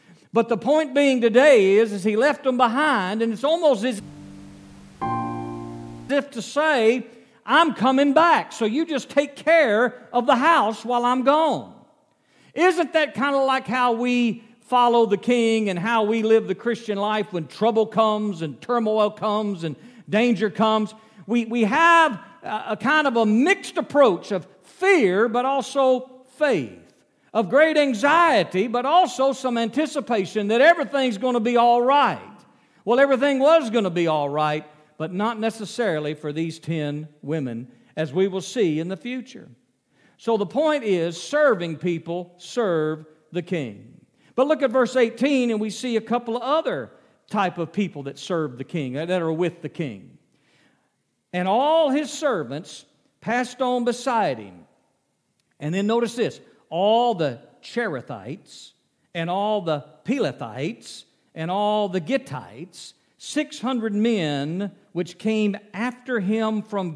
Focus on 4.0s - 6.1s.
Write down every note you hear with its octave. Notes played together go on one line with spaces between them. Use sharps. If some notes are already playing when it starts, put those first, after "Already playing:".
Already playing: G2 D3
A#2 F3 D4 G5 C6